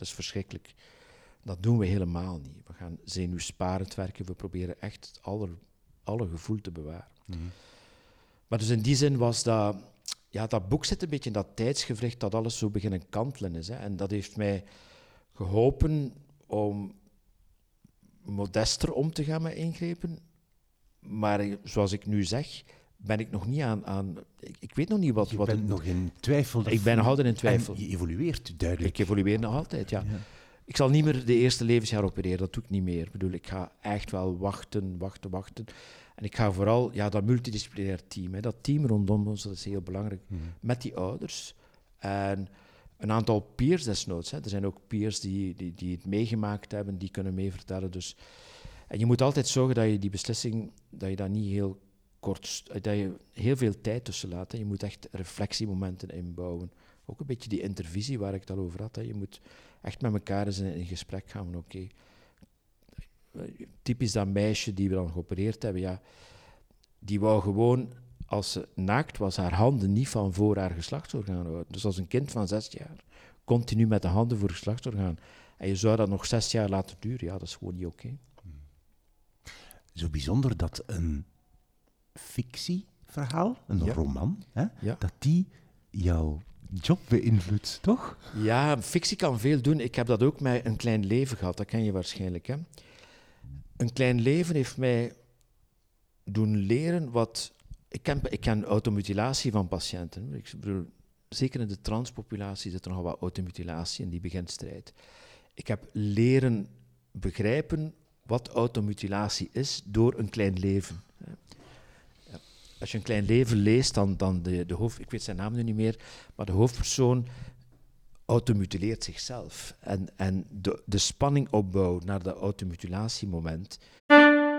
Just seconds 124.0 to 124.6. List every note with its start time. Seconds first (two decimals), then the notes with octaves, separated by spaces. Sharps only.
124.10 D4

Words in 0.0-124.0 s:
Dat is verschrikkelijk. Dat doen we helemaal niet. We gaan zenuwsparend werken. We proberen echt alle, alle gevoel te bewaren. Mhm. Maar dus in die zin was dat... Ja, dat boek zit een beetje in dat tijdsgevricht dat alles zo beginnen kantelen is. Hè. En dat heeft mij geholpen om modester om te gaan met ingrepen. Maar zoals ik nu zeg, ben ik nog niet aan. aan ik, ik weet nog niet wat. Je wat bent nog in twijfel. Ik ben nog altijd in twijfel. Je evolueert duidelijk. Ik evolueer nog altijd, ja. Ik zal niet meer de eerste levensjaar opereren, dat doe ik niet meer. Ik bedoel, ik ga echt wel wachten, wachten, wachten. En ik ga vooral, ja, dat multidisciplinair team, hè, dat team rondom ons, dat is heel belangrijk. Mhm. Met die ouders. En een aantal peers desnoods. Hè. Er zijn ook peers die, die, die het meegemaakt hebben, die kunnen meevertellen. Dus, en je moet altijd zorgen dat je die beslissing, dat je dat niet heel kort, dat je heel veel tijd tussen laat. Hè. Je moet echt reflectiemomenten inbouwen. Ook een beetje die intervisie waar ik het al over had. Hè. Je moet echt met elkaar eens in, gesprek gaan. Oké, typisch dat meisje die we dan geopereerd hebben, ja, die wou gewoon, als ze naakt was, haar handen niet van voor haar geslachtsorgaan houden. Dus als een kind van zes jaar, continu met de handen voor geslachtsorgaan. En je zou dat nog zes jaar laten duren, ja, dat is gewoon niet oké. Zo bijzonder dat een fictieverhaal, een roman, hè, dat die jouw job beïnvloedt, toch? Ja, fictie kan veel doen. Ik heb dat ook met Een Klein Leven gehad, dat ken je waarschijnlijk. Hè? Een Klein Leven heeft mij doen leren wat... Ik ken, ik ken automutilatie van patiënten. Ik bedoel, zeker in de transpopulatie zit er nog wat automutilatie in die beginstrijd. Ik heb leren begrijpen wat automutilatie is door een klein leven. Als je een klein leven leest, dan, dan de, de hoofd, ik weet zijn naam nu niet meer, maar de hoofdpersoon automutileert zichzelf. En, en de, de spanningopbouw naar dat automutilatiemoment